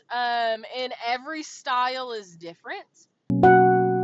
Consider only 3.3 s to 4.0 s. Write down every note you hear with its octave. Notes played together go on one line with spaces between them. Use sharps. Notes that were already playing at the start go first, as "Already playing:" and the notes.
Already playing: B2 F#3 A#3 C#4
F#4 F#5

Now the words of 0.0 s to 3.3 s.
um in every style is different.